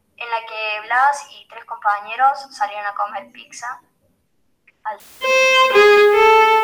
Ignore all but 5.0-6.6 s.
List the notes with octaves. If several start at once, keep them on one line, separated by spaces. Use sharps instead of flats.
C5
G#4
A4